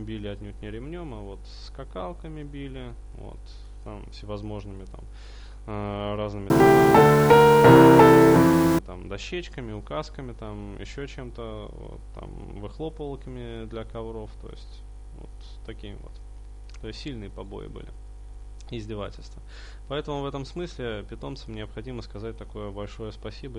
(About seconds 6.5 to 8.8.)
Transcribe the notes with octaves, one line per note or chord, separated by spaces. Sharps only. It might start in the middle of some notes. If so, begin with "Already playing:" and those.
Already playing: D2 C3 E3
G4
D2 D3 A4
A#4
C2 C3 E3 A#4
A4
F2 E3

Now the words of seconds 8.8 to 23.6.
там дощечками, указками, там еще чем-то, вот, там выхлопывалками для ковров, то есть вот такие вот. То есть сильные побои были, издевательства. Поэтому в этом смысле питомцам необходимо сказать такое большое спасибо